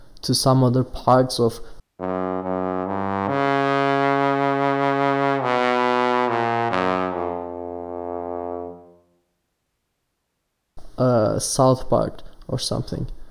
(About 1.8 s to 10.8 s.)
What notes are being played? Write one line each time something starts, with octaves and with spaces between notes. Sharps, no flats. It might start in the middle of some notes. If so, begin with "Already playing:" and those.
F#2
F#2
G2
C#3
B2
A#2
F#2
F2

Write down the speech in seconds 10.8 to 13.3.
uh, south part or something.